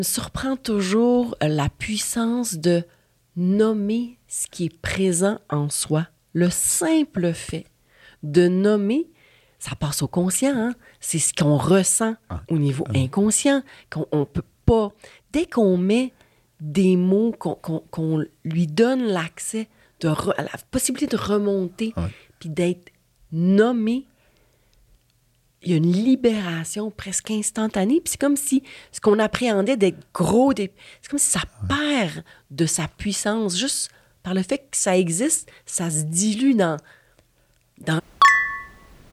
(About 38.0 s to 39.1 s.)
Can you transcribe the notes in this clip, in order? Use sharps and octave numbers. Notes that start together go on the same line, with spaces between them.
C#6 A6 B6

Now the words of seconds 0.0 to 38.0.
surprend toujours la puissance de nommer ce qui est présent en soi. Le simple fait de nommer, ça passe au conscient, hein? c'est ce qu'on ressent Ah. au niveau inconscient, qu'on on peut pas. Dès qu'on met des mots, qu'on lui donne l'accès, de re- la possibilité de remonter, Ouais. puis d'être nommé, il y a une libération presque instantanée. Puis c'est comme si ce qu'on appréhendait d'être gros, c'est comme si ça perd de sa puissance. Juste par le fait que ça existe, ça se dilue dans, dans